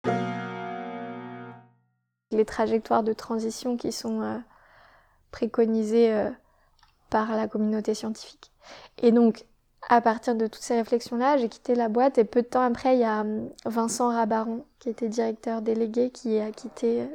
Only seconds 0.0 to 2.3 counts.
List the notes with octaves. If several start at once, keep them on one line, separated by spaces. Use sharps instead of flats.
B2 F#3 A#3 F5